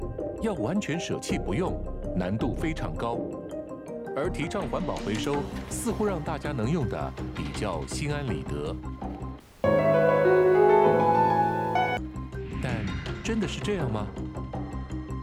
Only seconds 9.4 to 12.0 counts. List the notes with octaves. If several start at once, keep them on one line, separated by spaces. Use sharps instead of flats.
G#2 D#3 C#5
E5
B4
C#5
F#4
G#4
A4
A2 E3 B4
G#5
A5
G#5
F#5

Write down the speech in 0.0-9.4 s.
要完全舍弃不用，难度非常高。而提倡环保回收，似乎让大家能用的比较心安理得。